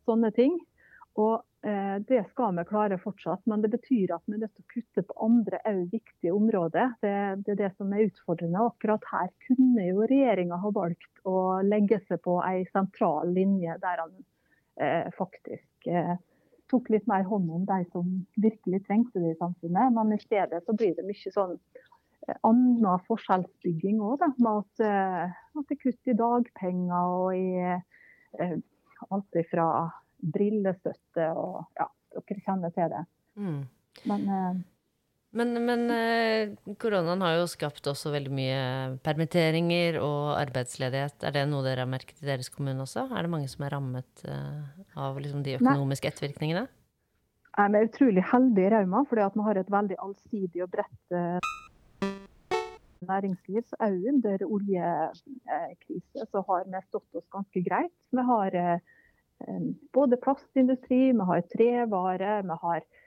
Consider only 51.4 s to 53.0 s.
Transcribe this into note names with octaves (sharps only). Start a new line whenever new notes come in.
D#6 E6
G3
F#4 A4